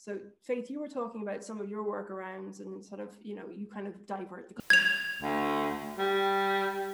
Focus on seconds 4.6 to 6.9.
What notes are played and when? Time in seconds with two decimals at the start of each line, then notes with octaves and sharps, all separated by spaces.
4.70 G#6 F7
5.22 D2
5.98 G3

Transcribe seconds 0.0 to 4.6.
So, Faith, you were talking about some of your workarounds and sort of, you know, you kind of divert the.